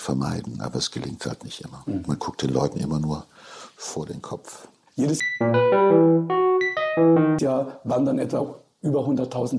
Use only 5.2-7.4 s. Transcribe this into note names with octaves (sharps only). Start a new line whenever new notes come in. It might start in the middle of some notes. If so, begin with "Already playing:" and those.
B6
A#2
B4
G3
E3
F#4
B6
D#5
E3
D#3